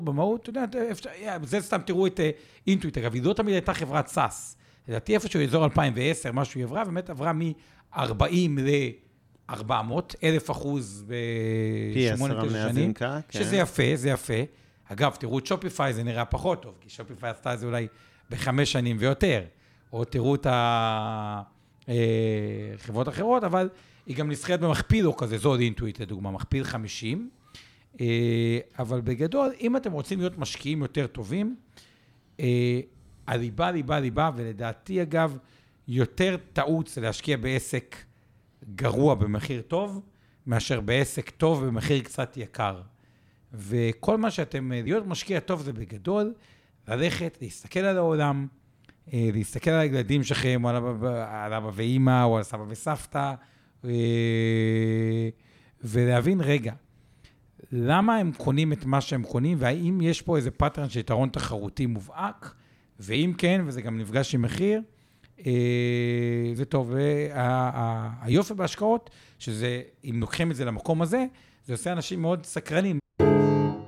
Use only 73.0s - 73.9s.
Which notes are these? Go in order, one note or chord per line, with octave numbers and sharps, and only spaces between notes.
G#2 D3 E4 G#4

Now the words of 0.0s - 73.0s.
במהות, אתה יודע, אה, זה סתם תראו את אה, אינטואיט, אגב, היא לא תמיד הייתה חברת SaaS. לדעתי איפשהו אזור 2010, משהו היא עברה, באמת עברה מ-40 ל-400, אלף אחוז בשמונה, תשע שנים, כן. שזה יפה, זה יפה. אגב, תראו את שופיפיי, זה נראה פחות טוב, כי שופיפיי עשתה את זה אולי בחמש שנים ויותר. או תראו את החברות אחרות, אבל היא גם נסחרת במכפיל או כזה, זו עוד אינטואיט לדוגמה, מכפיל 50. אה, אבל בגדול, אם אתם רוצים להיות משקיעים יותר טובים, אה, הליבה, ליבה, ליבה, ולדעתי אגב, יותר טעות זה להשקיע בעסק גרוע במחיר טוב, מאשר בעסק טוב במחיר קצת יקר. וכל מה שאתם, להיות משקיע טוב זה בגדול, ללכת, להסתכל על העולם, אה, להסתכל על הילדים שלכם, או על אבא, ואימא, או על סבא וסבתא, אה, ולהבין, רגע, למה הם קונים את מה שהם קונים, והאם יש פה איזה pattern של יתרון תחרותי מובהק, ואם כן, וזה גם נפגש עם מחיר, אה, זה טוב. והיופי בהשקעות, שזה, אם לוקחים את זה למקום הזה, זה עושה אנשים מאוד סקרנים